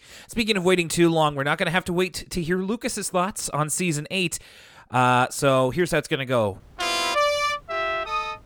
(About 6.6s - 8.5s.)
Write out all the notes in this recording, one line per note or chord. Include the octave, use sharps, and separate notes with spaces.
G3 B3 C4 E4 F4
D5
F4 G4 E5
A4 D#5 D#6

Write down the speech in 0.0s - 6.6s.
Speaking of waiting too long, we're not going to have to wait to hear Lucas's thoughts on season 8. Uh, so here's how it's going to go.